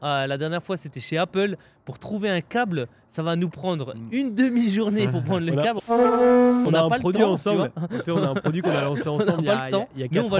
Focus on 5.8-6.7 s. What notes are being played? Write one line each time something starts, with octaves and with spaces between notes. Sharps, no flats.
A#3
B3
A4
A#3
B3